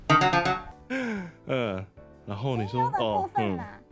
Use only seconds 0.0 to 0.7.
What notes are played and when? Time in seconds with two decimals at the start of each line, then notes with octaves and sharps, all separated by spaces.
0.10 D#3
0.21 F#3
0.33 F3
0.45 F#3